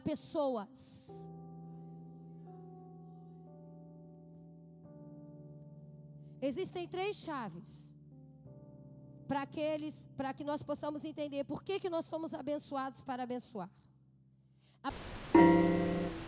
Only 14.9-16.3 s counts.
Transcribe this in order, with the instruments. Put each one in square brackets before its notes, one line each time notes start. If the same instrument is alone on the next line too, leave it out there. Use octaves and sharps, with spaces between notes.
[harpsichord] G2 F3 [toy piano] E4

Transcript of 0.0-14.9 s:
pessoas. Existem três chaves para aqueles, para que nós possamos entender por que, que nós somos abençoados para abençoar. A